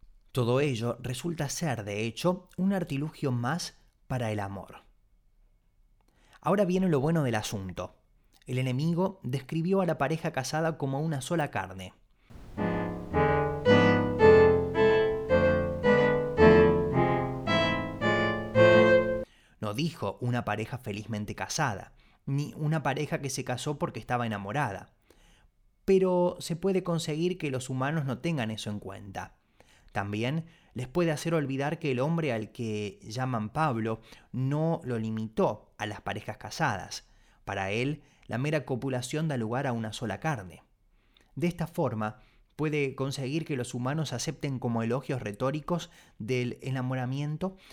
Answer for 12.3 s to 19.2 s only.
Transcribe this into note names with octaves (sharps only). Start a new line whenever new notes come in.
G#2 F3 G#3 B3 D4
E2 D3 G#3
G#2 F3 B3 D4 B4
F2 C3 G#3 D4 A4
C3 G#3 C4 E4 A4
F2 D3 A3 D4 C5
D3 G#3 B3 D4 B4
E2 D3 F3 A3 E4 A4
C3 F3 G#3
G#2 E3 A3 C4 E4 E5
A2 F3 G#3 D5
A2 F3 A3 C5